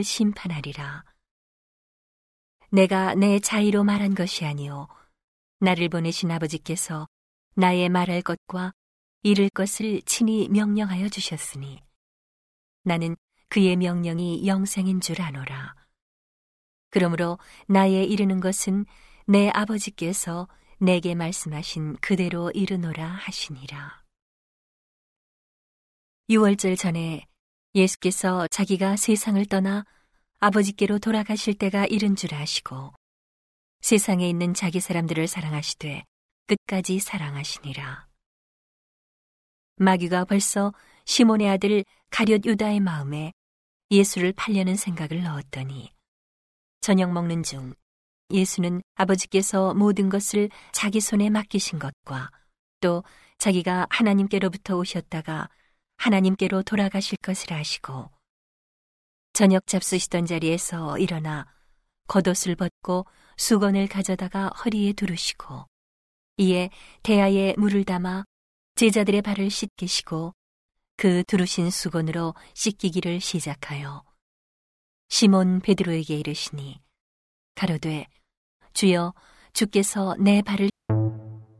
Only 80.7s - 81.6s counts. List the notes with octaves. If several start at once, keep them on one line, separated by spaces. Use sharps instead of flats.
A2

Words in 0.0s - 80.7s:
심판하리라. 내가 내 자의로 말한 것이 아니요 나를 보내신 아버지께서 나의 말할 것과 이를 것을 친히 명령하여 주셨으니 나는 그의 명령이 영생인 줄 아노라. 그러므로 나의 이르는 것은 내 아버지께서 내게 말씀하신 그대로 이르노라 하시니라. 6월절 전에 예수께서 자기가 세상을 떠나 아버지께로 돌아가실 때가 이른 줄 아시고 세상에 있는 자기 사람들을 사랑하시되 끝까지 사랑하시니라. 마귀가 벌써 시몬의 아들 가룟 유다의 마음에 예수를 팔려는 생각을 넣었더니 저녁 먹는 중 예수는 아버지께서 모든 것을 자기 손에 맡기신 것과 또 자기가 하나님께로부터 오셨다가 하나님께로 돌아가실 것을 아시고 저녁 잡수시던 자리에서 일어나 겉옷을 벗고 수건을 가져다가 허리에 두르시고 이에 대야에 물을 담아 제자들의 발을 씻기시고 그 두르신 수건으로 씻기기를 시작하여 시몬 베드로에게 이르시니 가로되 주여 주께서 내 발을